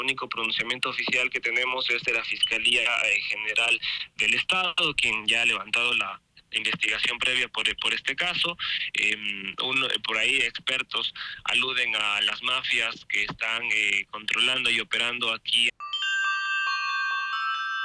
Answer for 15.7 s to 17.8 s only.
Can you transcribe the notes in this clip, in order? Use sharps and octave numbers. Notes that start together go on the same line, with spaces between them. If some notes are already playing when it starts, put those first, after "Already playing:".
D6
G7
G6 F7
D6
G6
C#6
G6
C#6
E6
G6